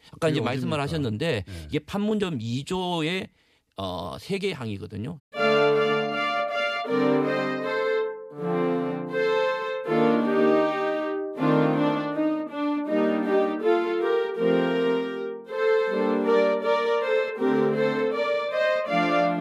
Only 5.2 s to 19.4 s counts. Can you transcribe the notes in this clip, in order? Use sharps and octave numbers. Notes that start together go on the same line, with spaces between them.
D3 A3 D4 D5 F5
D5 F5
D5 F5
D5 F5
D3 G3 C4 A#4 D5
C5 D#5
A4 C5
D3 F3 C4
A4 C5
D#3 A#3 D4 F4 A4
D#4 G4
D#3 A3 C4 D4 F4
D4
D#4
D4
G3 A#3 D4 D#4
D#4 G4
F4 A4
G4 A#4
F3 A3 C4 G4 A#4
A4 C5
G3 A#3 D4
A#4 D5
A#4 D5
A4 C5
D3 A3 C4 G4 A#4
A4 C5
A#4 D5
C5 D#5
F3 A3 D4 D5 F5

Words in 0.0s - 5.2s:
아까 이제 말씀을? 하셨는데 네. 이게 판문점 2조의 어, 세계 항이거든요.